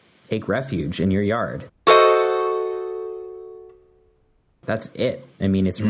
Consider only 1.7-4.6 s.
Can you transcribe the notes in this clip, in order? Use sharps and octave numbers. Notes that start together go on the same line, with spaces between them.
F#4 A4 C5 D#5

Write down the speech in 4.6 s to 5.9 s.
That's it. I mean, it's mm.